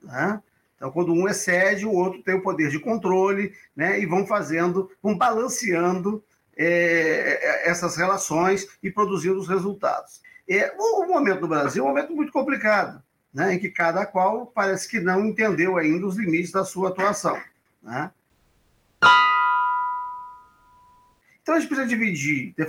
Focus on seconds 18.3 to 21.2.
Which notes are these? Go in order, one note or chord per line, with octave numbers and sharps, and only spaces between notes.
B5 D#6 F6